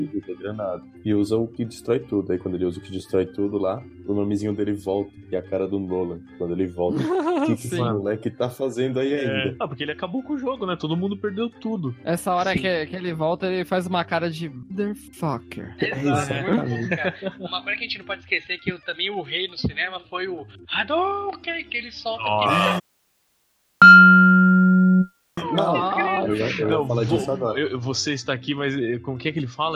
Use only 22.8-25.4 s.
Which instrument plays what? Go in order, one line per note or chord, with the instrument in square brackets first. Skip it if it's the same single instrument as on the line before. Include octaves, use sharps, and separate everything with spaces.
[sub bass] F#3 [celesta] F6